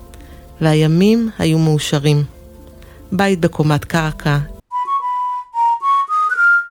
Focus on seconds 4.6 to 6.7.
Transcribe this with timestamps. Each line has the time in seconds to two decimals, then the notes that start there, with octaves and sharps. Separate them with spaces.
4.72 B5
4.86 C#6
5.01 B5
5.54 A#5
5.82 C#6
6.09 D#6
6.30 F#6
6.37 F6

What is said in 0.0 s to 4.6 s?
והימים היו מאושרים. בית בקומת קרקע,